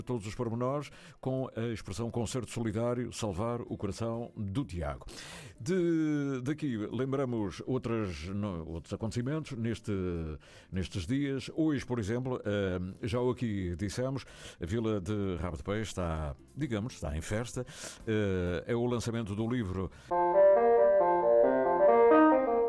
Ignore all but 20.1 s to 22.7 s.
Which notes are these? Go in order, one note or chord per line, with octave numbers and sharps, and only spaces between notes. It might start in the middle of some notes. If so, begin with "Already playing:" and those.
F3
G3
A#3
G3
F3
A#2
C3
F3
G3
A#3
D#4
C4
A#3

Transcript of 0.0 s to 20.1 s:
todos os pormenores com a expressão concerto solidário salvar o coração do Tiago. De, daqui lembramos outras, outros acontecimentos neste, nestes dias. Hoje, por exemplo, uh, já o aqui dissemos, a Vila de Rabo de Peixe está, digamos, está em festa. Uh, é o lançamento do livro